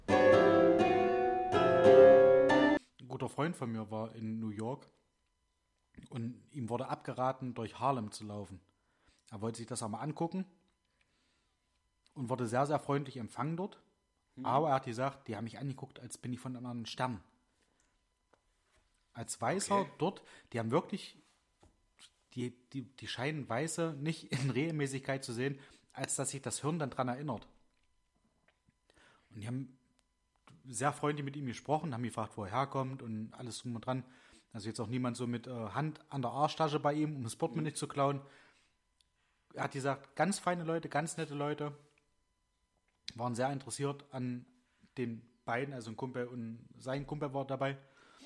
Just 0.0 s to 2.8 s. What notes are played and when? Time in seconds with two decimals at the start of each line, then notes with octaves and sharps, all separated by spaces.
0.08 B3 D4 F#4 C5 C#5
0.32 F3 E4 G4
0.79 B3 F4 F#4
1.52 B2 F3 G#4 E5
1.84 C#3 C#4 G4 C5
2.49 C3 D4 D#4 G4 A5